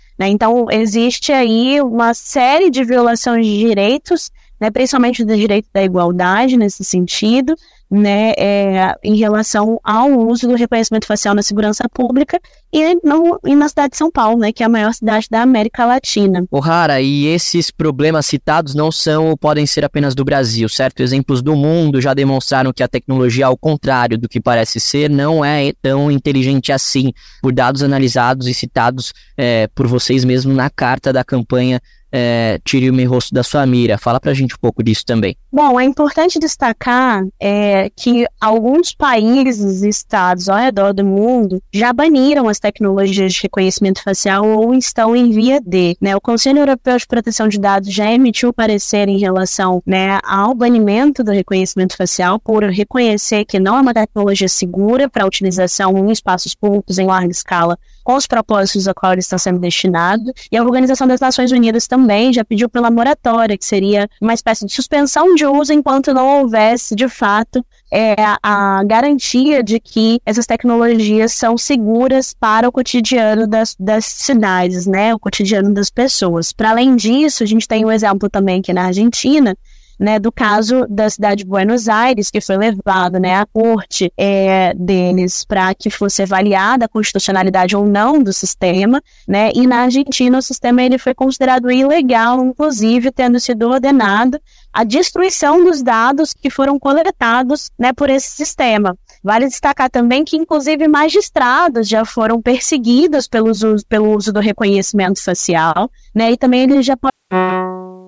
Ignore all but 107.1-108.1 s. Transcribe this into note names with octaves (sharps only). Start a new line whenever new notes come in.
F#3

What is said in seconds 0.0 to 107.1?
Né? Então, existe aí uma série de violações de direitos, né, principalmente do direito da igualdade nesse sentido, né, é, em relação ao uso do reconhecimento facial na segurança pública e, no, e na cidade de São Paulo, né, que é a maior cidade da América Latina. Rara, e esses problemas citados não são ou podem ser apenas do Brasil, certo? Exemplos do mundo já demonstraram que a tecnologia, ao contrário do que parece ser, não é tão inteligente assim, por dados analisados e citados é, por vocês mesmos na carta da campanha é, tire o meu rosto da sua mira. Fala pra gente um pouco disso também. Bom, é importante destacar é, que alguns países e estados ao redor do mundo já baniram as tecnologias de reconhecimento facial ou estão em via de. Né? O Conselho Europeu de Proteção de Dados já emitiu parecer em relação né, ao banimento do reconhecimento facial por reconhecer que não é uma tecnologia segura para utilização em espaços públicos em larga escala com os propósitos a qual ele está sendo destinado. E a Organização das Nações Unidas também já pediu pela moratória, que seria uma espécie de suspensão de uso enquanto não houvesse, de fato, é, a garantia de que essas tecnologias são seguras para o cotidiano das, das cidades, né, o cotidiano das pessoas. Para além disso, a gente tem um exemplo também aqui na Argentina, né, do caso da cidade de Buenos Aires, que foi levado né, à corte é, deles para que fosse avaliada a constitucionalidade ou não do sistema, né, e na Argentina o sistema ele foi considerado ilegal, inclusive tendo sido ordenado a destruição dos dados que foram coletados né, por esse sistema. Vale destacar também que, inclusive, magistrados já foram perseguidos pelo uso, pelo uso do reconhecimento facial, né? E também ele já,